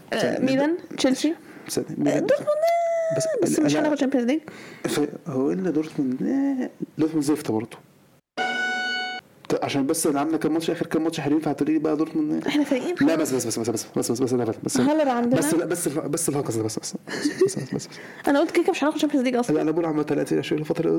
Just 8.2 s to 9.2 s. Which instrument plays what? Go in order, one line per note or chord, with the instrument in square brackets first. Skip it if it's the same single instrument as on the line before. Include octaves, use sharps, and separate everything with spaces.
[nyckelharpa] F#5